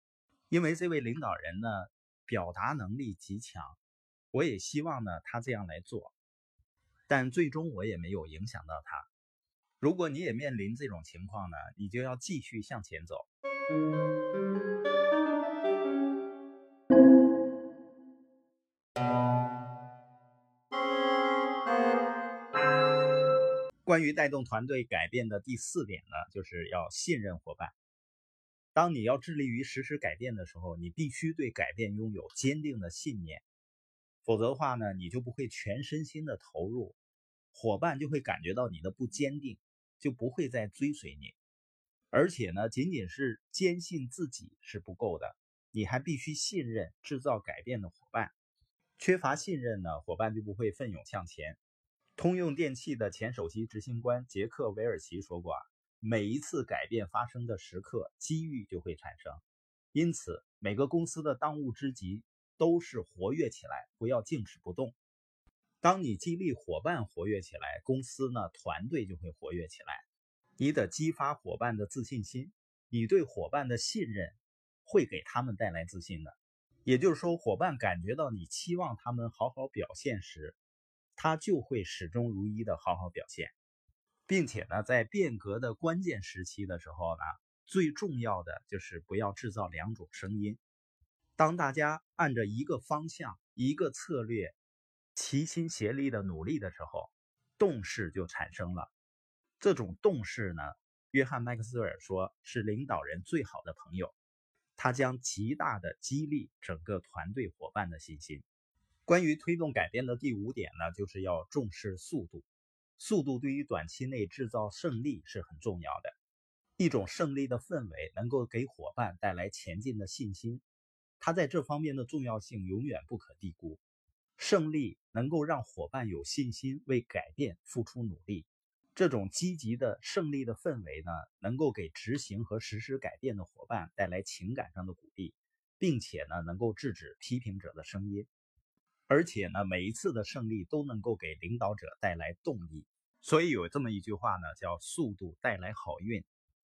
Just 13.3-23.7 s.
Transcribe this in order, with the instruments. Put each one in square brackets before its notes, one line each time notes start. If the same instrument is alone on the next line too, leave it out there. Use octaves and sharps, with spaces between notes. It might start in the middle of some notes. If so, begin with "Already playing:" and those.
[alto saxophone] C#5
D#3
C5
G3
G#4
D5
D#4
D4
E5
G4
C#4
[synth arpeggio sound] C4 E4 C5 G#5
[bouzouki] B2
[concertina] C4 C#4 G#4 C6
A#3 B3 G#4 C5 F#6
[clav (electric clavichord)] D3 C4 G#4 [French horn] C5 [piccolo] E6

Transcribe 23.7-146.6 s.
关于带动团队改变的第四点呢，就是要信任伙伴。当你要致力于实施改变的时候，你必须对改变拥有坚定的信念，否则的话呢，你就不会全身心的投入，伙伴就会感觉到你的不坚定，就不会再追随你。而且呢，仅仅是坚信自己是不够的，你还必须信任制造改变的伙伴。缺乏信任呢，伙伴就不会奋勇向前。通用电气的前首席执行官杰克韦尔奇说过啊，每一次改变发生的时刻，机遇就会产生。因此，每个公司的当务之急都是活跃起来，不要静止不动。当你激励伙伴活跃起来，公司呢，团队就会活跃起来。你得激发伙伴的自信心，你对伙伴的信任会给他们带来自信的。也就是说，伙伴感觉到你期望他们好好表现时，他就会始终如一的好好表现，并且呢，在变革的关键时期的时候呢，最重要的就是不要制造两种声音。当大家按着一个方向、一个策略齐心协力的努力的时候，动势就产生了。这种动势呢，约翰·麦克斯韦尔说是领导人最好的朋友，他将极大的激励整个团队伙伴的信心。关于推动改变的第五点呢，就是要重视速度。速度对于短期内制造胜利是很重要的。一种胜利的氛围能够给伙伴带来前进的信心，他在这方面的重要性永远不可低估。胜利能够让伙伴有信心为改变付出努力。这种积极的胜利的氛围呢，能够给执行和实施改变的伙伴带来情感上的鼓励，并且呢，能够制止批评者的声音，而且呢，每一次的胜利都能够给领导者带来动力。所以有这么一句话呢，叫“速度带来好运”。